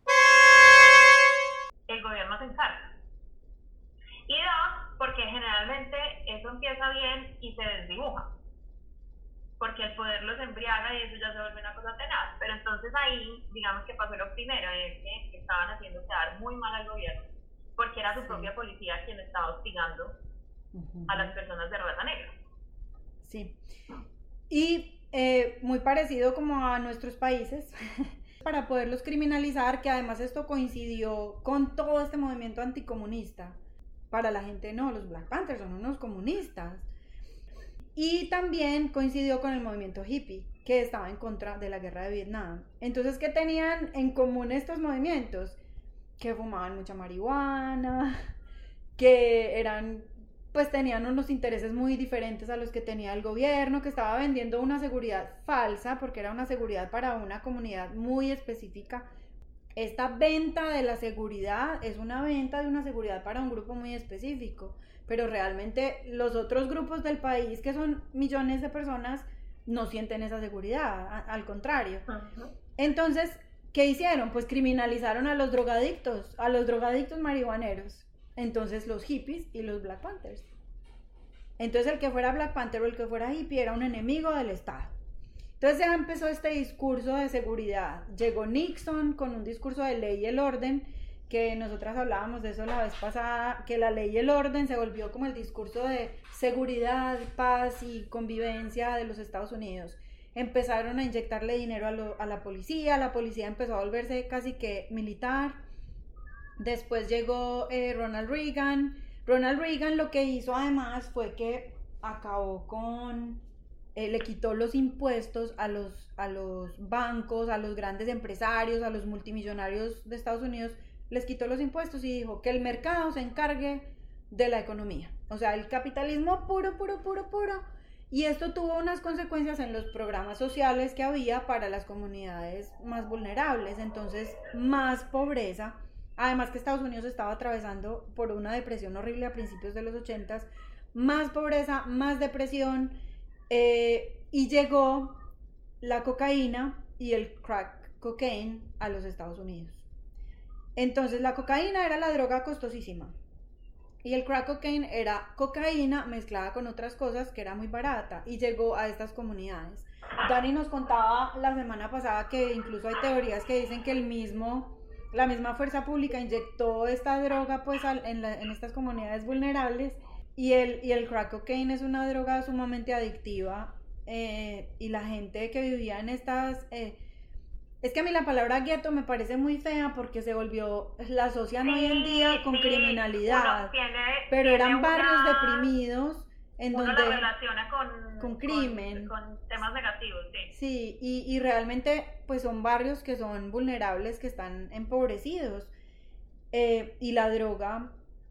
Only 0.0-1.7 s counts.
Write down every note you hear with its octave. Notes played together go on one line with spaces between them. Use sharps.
C5 C#5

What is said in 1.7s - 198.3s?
el gobierno se encarga. Y dos, porque generalmente eso empieza bien y se desdibuja porque el poder los embriaga y eso ya se vuelve una cosa tenaz. Pero entonces ahí, digamos que pasó lo primero, es que estaban haciendo quedar muy mal al gobierno, porque era su propia policía quien estaba hostigando a las personas de raza negra. Sí. Y eh, muy parecido como a nuestros países, para poderlos criminalizar, que además esto coincidió con todo este movimiento anticomunista. Para la gente no, los Black Panthers son unos comunistas y también coincidió con el movimiento hippie, que estaba en contra de la guerra de Vietnam. Entonces, ¿qué tenían en común estos movimientos? Que fumaban mucha marihuana, que eran, pues tenían unos intereses muy diferentes a los que tenía el gobierno, que estaba vendiendo una seguridad falsa, porque era una seguridad para una comunidad muy específica. Esta venta de la seguridad es una venta de una seguridad para un grupo muy específico pero realmente los otros grupos del país, que son millones de personas, no sienten esa seguridad, al contrario. Entonces, ¿qué hicieron? Pues criminalizaron a los drogadictos, a los drogadictos marihuaneros. Entonces los hippies y los Black Panthers. Entonces el que fuera Black Panther o el que fuera hippie era un enemigo del Estado. Entonces ya empezó este discurso de seguridad. Llegó Nixon con un discurso de ley y el orden, que nosotras hablábamos de eso la vez pasada, que la ley y el orden se volvió como el discurso de seguridad, paz y convivencia de los Estados Unidos. Empezaron a inyectarle dinero a, la policía, la policía empezó a volverse casi que militar. Después llegó eh, Ronald Reagan. Ronald Reagan lo que hizo además fue que acabó con eh, le quitó los impuestos a los, a los bancos, a los grandes empresarios, a los multimillonarios de Estados Unidos, les quitó los impuestos y dijo que el mercado se encargue de la economía. O sea, el capitalismo puro, puro, puro, puro. Y esto tuvo unas consecuencias en los programas sociales que había para las comunidades más vulnerables. Entonces, más pobreza. Además que Estados Unidos estaba atravesando por una depresión horrible a principios de los 80 más pobreza, más depresión eh, y llegó la cocaína y el crack cocaine a los Estados Unidos. Entonces la cocaína era la droga costosísima y el crack cocaine era cocaína mezclada con otras cosas que era muy barata y llegó a estas comunidades. Dani nos contaba la semana pasada que incluso hay teorías que dicen que el mismo, la misma fuerza pública inyectó esta droga pues en, estas comunidades vulnerables y el, y el crack cocaine es una droga sumamente adictiva eh, y la gente que vivía en estas... Eh, es que a mí la palabra gueto me parece muy fea porque se volvió, la asocian hoy en día con criminalidad, pero eran barrios deprimidos en donde la relaciona con, con crimen, con, temas negativos, sí. Sí, y, y, realmente pues son barrios que son vulnerables, que están empobrecidos. Eh, y la droga